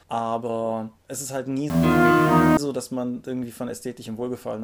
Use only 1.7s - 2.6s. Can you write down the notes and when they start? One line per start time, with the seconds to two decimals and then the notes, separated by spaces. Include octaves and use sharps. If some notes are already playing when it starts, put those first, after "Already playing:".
Already playing: E2
1.83 D#3 F4
2.05 D#3
2.27 E2 D#4